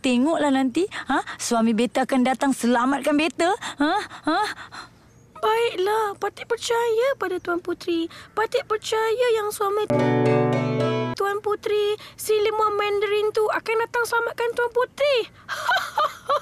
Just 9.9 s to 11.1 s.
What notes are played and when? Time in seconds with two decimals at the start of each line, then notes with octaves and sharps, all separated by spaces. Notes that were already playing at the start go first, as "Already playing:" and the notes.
Already playing: B2 D3
9.99 F#3
10.26 D3
10.53 A3
10.80 E4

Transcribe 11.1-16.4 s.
Tuan Puteri, si limau Mandarin tu akan datang selamatkan Tuan Puteri.